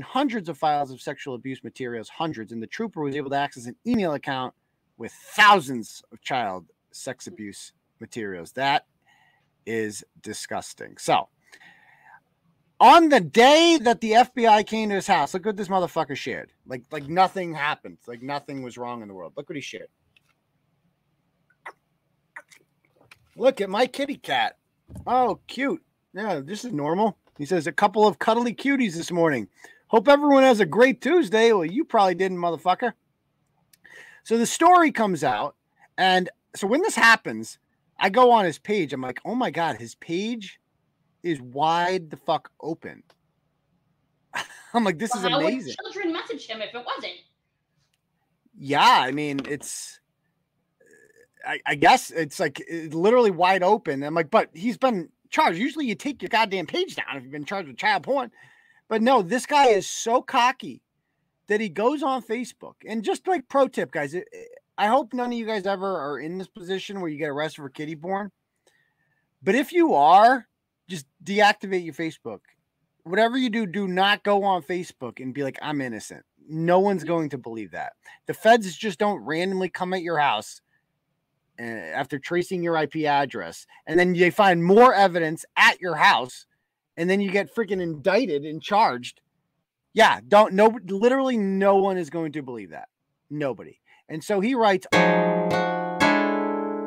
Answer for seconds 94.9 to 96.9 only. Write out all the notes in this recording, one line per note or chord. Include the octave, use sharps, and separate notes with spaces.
F3 F#3 G#3 D#4 C#5
F3 F#4
G#3 D4 E4 A4 C#5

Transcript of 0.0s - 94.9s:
hundreds of files of sexual abuse materials, hundreds, and the trooper was able to access an email account with thousands of child sex abuse materials. That is disgusting. So, on the day that the FBI came to his house, look what this motherfucker shared. Like, like nothing happened. Like nothing was wrong in the world. Look what he shared. Look at my kitty cat. Oh, cute. Yeah, this is normal. He says a couple of cuddly cuties this morning. Hope everyone has a great Tuesday. Well, you probably didn't, motherfucker. So the story comes out, and so when this happens, I go on his page. I'm like, oh my god, his page is wide the fuck open. I'm like, this Well, is how would amazing. children message him if it wasn't? Yeah, I mean, it's. I, I guess it's like it's literally wide open. I'm like, but he's been charged. Usually, you take your goddamn page down if you've been charged with child porn. But no, this guy is so cocky that he goes on Facebook and just like pro tip, guys. it- it- I hope none of you guys ever are in this position where you get arrested for kitty porn. But if you are, just deactivate your Facebook. Whatever you do, do not go on Facebook and be like, I'm innocent. No one's going to believe that. The feds just don't randomly come at your house Uh, after tracing your IP address, and then they find more evidence at your house, and then you get freaking indicted and charged. Yeah, don't no literally no one is going to believe that. Nobody. And so he writes,